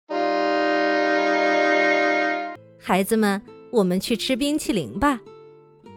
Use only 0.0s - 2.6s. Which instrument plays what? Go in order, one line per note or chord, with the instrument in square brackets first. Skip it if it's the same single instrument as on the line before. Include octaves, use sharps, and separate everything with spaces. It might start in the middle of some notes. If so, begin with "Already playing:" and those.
[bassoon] G3 [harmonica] D#4 F4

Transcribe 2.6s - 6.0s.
孩子们，我们去吃冰淇淋吧。”